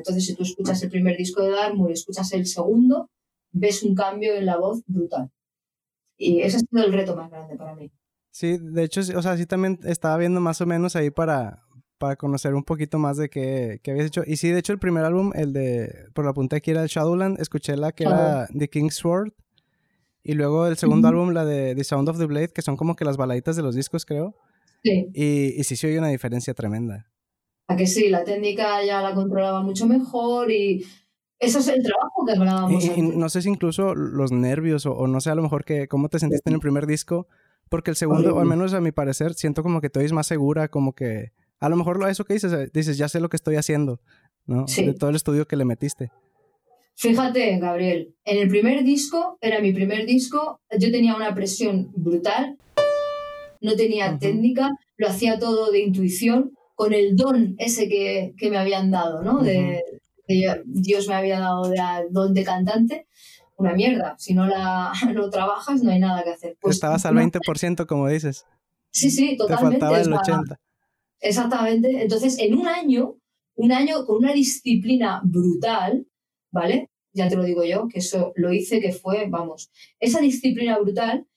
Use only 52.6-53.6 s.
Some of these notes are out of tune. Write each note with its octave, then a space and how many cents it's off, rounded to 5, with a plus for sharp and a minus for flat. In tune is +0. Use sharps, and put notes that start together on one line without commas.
D5 -15